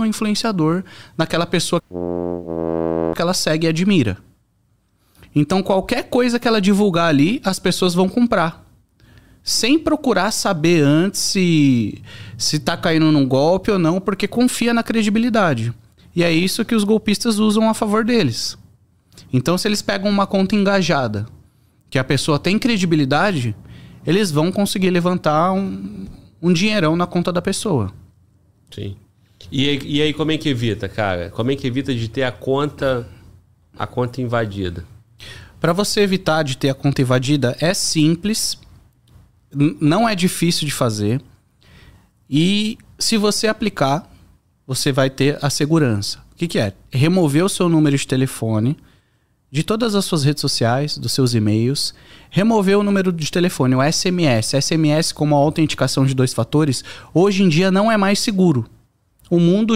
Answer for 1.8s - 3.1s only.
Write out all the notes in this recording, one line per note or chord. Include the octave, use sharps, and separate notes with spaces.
F2
E2